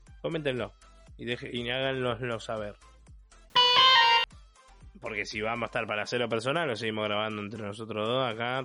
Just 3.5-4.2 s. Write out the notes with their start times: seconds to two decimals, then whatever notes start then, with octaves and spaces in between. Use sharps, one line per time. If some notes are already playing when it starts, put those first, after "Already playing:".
3.56 B4
3.76 C5
3.95 A#4